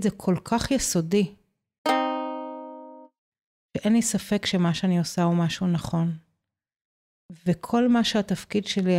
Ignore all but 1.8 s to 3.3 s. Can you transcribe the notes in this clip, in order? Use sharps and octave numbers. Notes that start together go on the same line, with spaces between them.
C4 D#4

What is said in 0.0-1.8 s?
זה כל כך יסודי,